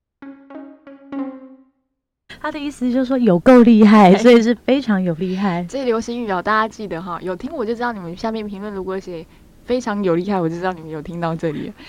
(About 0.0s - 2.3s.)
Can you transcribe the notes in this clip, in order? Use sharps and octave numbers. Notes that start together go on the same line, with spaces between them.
C#4
C#4
D#4
C#4
C#4
C4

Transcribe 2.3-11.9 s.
他的意思就是说有够厉害，所以是非常有厉害。这流行语哦，大家记得哈，有听我就知道你们下面评论如果写非常有厉害，我就知道你们有听到这里。